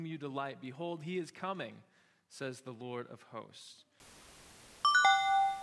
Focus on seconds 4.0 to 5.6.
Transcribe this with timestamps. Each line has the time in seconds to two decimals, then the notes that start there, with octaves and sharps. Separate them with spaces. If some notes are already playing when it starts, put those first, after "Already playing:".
4.85 D6
4.95 F#6
5.05 G5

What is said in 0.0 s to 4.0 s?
you delight, behold, he is coming, says the Lord of hosts.